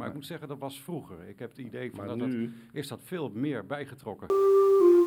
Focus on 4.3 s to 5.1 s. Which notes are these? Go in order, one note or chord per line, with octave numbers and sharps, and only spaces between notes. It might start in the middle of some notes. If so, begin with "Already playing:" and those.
Already playing: G4
F4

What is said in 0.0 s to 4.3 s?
Maar ik moet zeggen, dat was vroeger. Ik heb het idee van Maar dat, nu... dat is dat veel meer bijgetrokken.